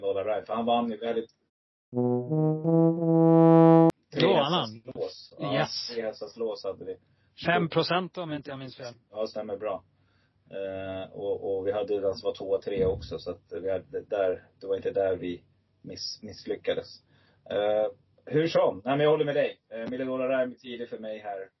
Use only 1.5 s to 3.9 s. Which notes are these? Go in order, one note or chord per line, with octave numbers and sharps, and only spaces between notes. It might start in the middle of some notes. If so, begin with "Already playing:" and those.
B2
D#3
E3
E3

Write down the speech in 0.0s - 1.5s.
Dollar Ride. För han vann ju, vi hade